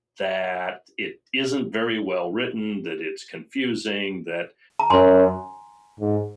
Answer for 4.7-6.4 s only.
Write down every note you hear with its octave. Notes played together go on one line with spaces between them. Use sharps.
A#5
F#2 G#5 C6
G#2